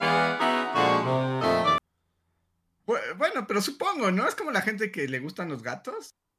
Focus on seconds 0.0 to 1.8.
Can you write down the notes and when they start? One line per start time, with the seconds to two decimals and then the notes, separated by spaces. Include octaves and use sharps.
0.01 E3 G#3 B3 G#4 D5 F5
0.39 B3 C#4 D#4 E4 F#4 G#4
0.75 A#2 D3 F3 G#3 F#4
1.04 C3
1.41 F2 A#2 D#3 A3 A4 D#5
1.65 D#2 D5